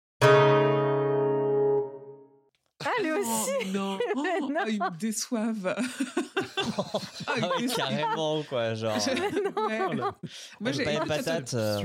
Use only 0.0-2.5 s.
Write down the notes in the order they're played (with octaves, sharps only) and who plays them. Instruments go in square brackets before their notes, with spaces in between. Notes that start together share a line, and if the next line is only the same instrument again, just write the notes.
[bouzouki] C#3 A3 D#4